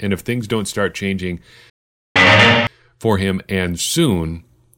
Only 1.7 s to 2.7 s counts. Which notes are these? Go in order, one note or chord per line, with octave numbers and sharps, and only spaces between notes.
F#2
G#2
A#2